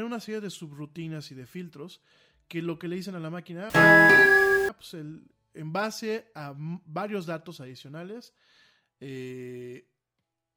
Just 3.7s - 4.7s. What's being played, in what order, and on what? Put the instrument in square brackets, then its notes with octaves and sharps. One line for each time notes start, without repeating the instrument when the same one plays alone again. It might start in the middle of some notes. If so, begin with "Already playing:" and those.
[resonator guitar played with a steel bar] E3 G#3 [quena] G#6
[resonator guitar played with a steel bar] G4